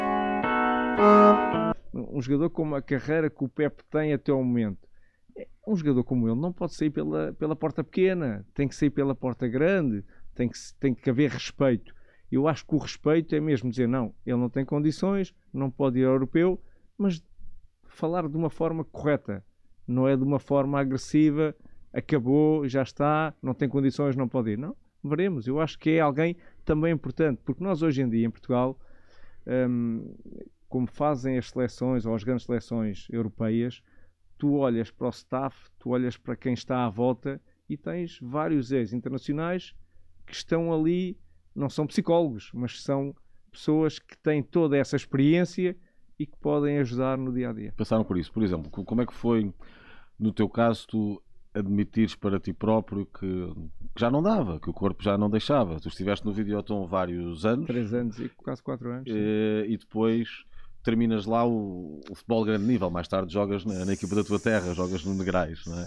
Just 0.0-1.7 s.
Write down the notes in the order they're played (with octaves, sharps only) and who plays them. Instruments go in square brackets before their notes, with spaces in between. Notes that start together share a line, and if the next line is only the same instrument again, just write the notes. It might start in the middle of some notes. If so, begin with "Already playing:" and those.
Already playing: [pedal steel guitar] G#3 C#4 F#4
B3 D#4 F#4 A4
[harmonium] G#3 G#4 [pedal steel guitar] B3 D#4 F#4 A4
[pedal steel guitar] E3 A3